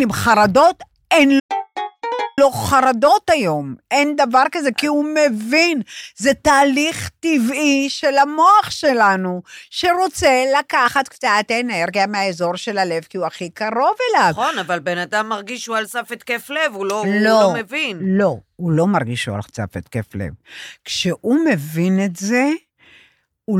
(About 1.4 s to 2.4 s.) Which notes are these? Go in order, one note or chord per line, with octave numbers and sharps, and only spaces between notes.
G4 A4
F#4 G#4
A#4
B4
G#4 A#4